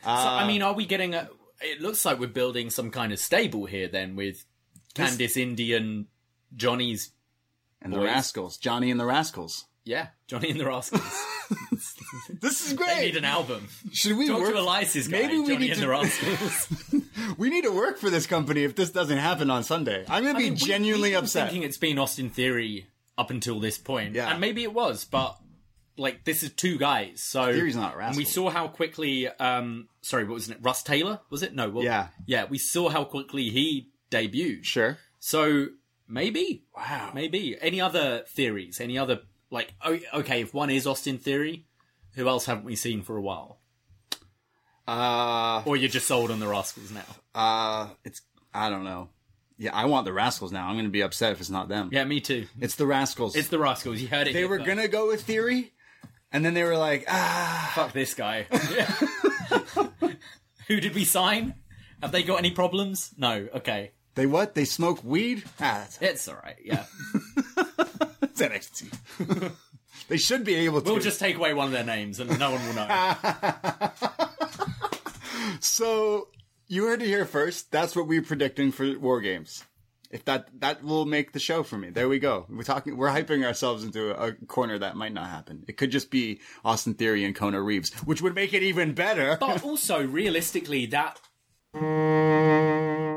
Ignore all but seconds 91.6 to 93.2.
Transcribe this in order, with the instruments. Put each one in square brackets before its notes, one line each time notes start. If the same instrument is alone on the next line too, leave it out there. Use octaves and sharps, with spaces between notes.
[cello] D#3